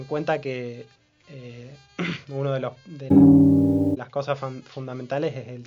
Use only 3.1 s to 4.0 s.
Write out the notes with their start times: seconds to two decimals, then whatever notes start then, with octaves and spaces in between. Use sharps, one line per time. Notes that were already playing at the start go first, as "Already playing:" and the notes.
Already playing: G2 D#3 G3 C#4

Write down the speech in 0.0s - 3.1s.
cuenta que eh, una de, de